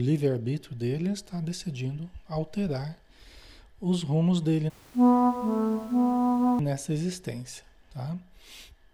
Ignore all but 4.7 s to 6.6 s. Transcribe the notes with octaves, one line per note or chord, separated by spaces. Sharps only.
B3
A3
B3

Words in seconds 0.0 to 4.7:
livre-arbítrio dele, está decidindo alterar os rumos dele